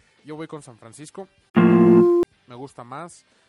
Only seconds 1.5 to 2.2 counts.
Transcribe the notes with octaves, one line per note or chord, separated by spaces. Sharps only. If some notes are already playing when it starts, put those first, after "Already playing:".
A2 F3 A#3 F4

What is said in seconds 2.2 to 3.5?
me gusta más.